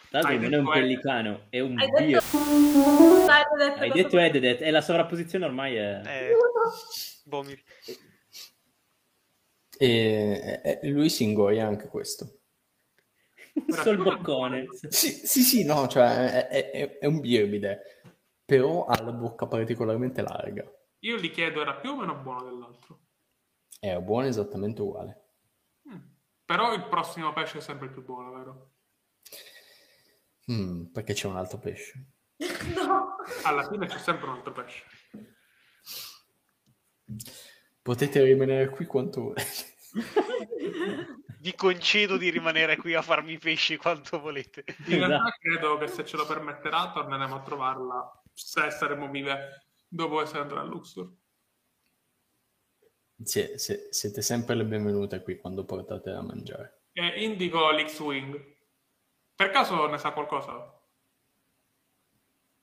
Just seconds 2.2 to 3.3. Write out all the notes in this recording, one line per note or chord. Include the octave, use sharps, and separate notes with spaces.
D4
C#4
D4
E4
F#4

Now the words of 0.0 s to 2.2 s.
Hai non è un detto pellicano, è un Hai detto dio.